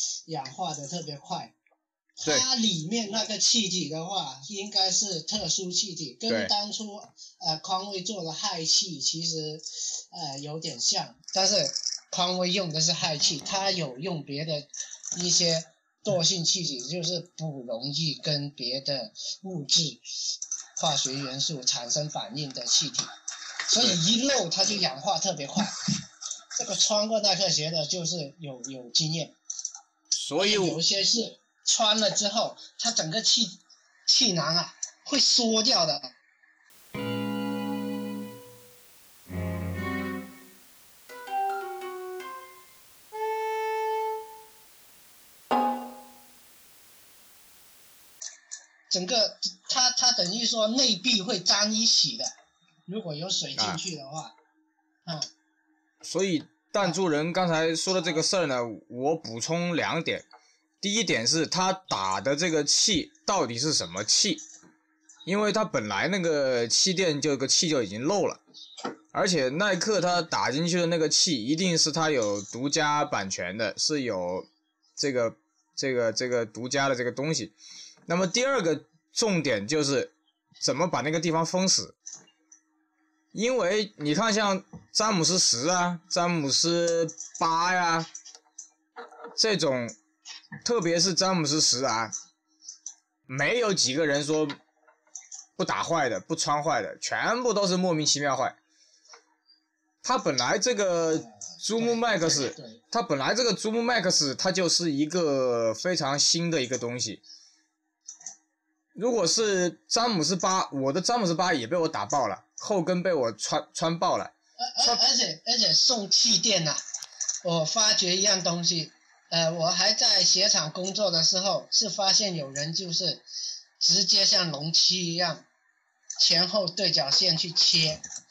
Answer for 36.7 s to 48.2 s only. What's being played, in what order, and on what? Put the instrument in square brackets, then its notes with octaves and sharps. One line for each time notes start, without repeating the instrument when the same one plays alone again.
[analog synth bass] A#2 [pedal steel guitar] G#3 F5 [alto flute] C#4 [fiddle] B4
[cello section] F#2 F3 G#3
G3 C4 F#4
[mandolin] B4
G4
F6
F#4
F#4
C5
[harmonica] A4
[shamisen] B3 C5 G#5